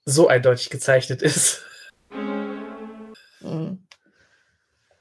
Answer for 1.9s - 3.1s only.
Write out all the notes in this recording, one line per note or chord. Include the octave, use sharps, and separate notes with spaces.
G#3 C4 C#4
A3